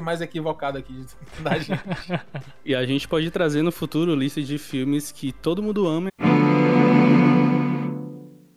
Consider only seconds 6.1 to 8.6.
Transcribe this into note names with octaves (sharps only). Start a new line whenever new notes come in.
D3 F3 F#3 A3 B3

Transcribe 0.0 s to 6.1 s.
mais equivocado aqui da gente. E a gente pode trazer no futuro lista de filmes que todo mundo ama